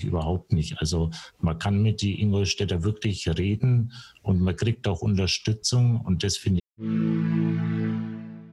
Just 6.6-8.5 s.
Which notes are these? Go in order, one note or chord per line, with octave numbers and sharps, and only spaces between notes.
A2 E3 A3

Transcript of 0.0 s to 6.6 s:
überhaupt nicht. Also man kann mit die Ingolstädter wirklich reden und man kriegt auch Unterstützung und das finde